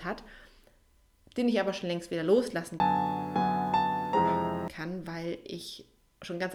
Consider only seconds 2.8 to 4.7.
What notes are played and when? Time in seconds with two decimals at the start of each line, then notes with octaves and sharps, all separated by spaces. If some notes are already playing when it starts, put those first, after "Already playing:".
Already playing: F#2 D3 F#3 B3 G#5 A5
3.36 F#2 D3 F#3 B3 G#5
3.74 A5
4.13 F2 C3 E3 G#3 C4 A#5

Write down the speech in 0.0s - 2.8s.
hat den ich aber schon längst wieder loslassen